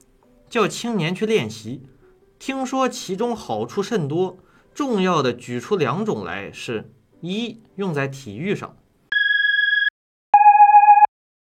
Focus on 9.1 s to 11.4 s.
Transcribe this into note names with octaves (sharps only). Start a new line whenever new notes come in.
G#6
G#5